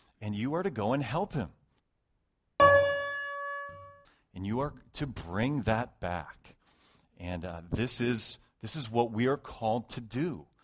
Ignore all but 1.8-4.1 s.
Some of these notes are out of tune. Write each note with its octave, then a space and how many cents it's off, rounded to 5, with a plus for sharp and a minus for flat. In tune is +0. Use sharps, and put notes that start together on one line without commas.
C#5 +35